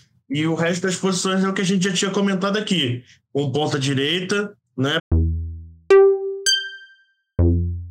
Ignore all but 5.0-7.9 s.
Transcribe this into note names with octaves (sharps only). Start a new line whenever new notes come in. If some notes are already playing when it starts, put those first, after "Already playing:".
E2
G4
G6
F2